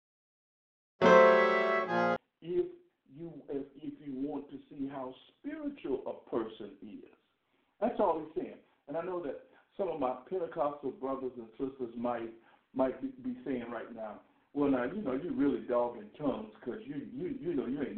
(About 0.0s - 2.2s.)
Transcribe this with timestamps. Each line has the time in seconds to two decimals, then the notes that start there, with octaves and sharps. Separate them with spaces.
1.02 F#3 G3 A3 C5 C#5 E5
1.87 A#2 F3 G#4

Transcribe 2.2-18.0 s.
if you if, if you want to see how spiritual a person is. That's all he's saying. And I know that some of my Pentecostal brothers and sisters might might be, saying right now, well, now you know you're really dogging tongues because you you you know you ain't